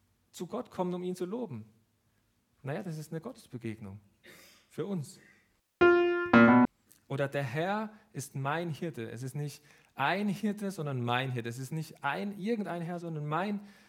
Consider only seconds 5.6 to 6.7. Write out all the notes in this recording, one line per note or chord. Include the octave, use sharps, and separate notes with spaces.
F4
A#2
B2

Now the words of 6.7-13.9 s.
Oder der Herr ist mein Hirte. Es ist nicht ein Hirte, sondern mein Hirte. Es ist nicht ein irgendein Herr, sondern mein,